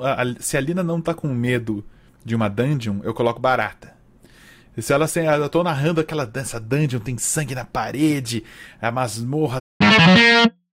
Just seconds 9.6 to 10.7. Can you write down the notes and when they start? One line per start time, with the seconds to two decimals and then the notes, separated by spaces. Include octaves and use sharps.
9.81 G#2
9.90 A3
9.99 E3
10.07 F#3
10.16 A#3